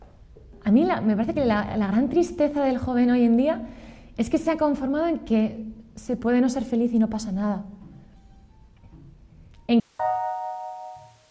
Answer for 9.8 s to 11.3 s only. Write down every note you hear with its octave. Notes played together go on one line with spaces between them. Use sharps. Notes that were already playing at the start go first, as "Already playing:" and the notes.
D#5 F#5 A#5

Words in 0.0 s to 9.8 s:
A mí me parece que la, la gran tristeza del joven hoy en día es que se ha conformado en que se puede no ser feliz y no pasa nada en